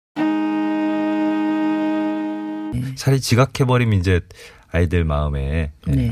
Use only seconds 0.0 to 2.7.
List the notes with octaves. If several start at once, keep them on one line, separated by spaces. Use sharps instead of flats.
G#3 D#4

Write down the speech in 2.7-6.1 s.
네. 차라리 지각해버리면 이제 아이들 마음에 예, 네.